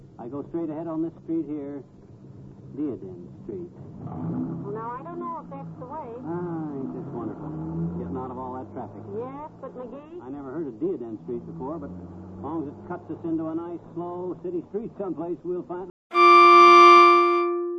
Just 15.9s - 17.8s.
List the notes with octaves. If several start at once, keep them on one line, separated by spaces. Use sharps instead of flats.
F4 D6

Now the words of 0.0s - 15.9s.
I go straight ahead on this street here, Diadem Street. Well, now, I don't know if that's the way. Ah, ain't this wonderful? Getting out of all that traffic. Yes, but McGee, I never heard of Diadem Street before, but long as it cuts us into a nice, slow city street someplace, we'll find.